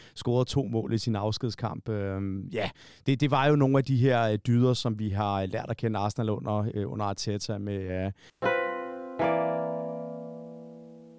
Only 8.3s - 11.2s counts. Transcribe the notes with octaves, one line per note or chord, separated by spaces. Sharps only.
C4 F4 B4
E3 A#3 D5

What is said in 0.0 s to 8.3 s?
scoret to mål i sin afskedskamp. Uh, ja, det, det var jo nogle af de her uh, dyder, som vi har lært at kende Arsenal under, uh, under Arteta med, uh,